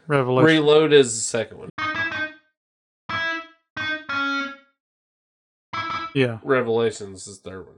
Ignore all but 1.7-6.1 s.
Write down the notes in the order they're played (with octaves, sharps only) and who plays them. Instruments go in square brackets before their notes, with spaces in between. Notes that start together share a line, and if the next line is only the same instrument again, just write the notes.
[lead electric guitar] D#4
E4
D#4
E4
D#4
C#4
E4
E4